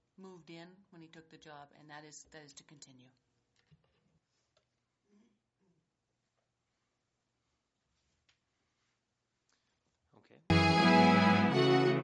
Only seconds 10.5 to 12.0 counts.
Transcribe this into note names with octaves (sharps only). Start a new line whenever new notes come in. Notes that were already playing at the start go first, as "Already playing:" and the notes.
Already playing: F#2 E3 G#4 G#5
G#2 F#3 B3 E4
C#3 E3 A3 F#4 F#5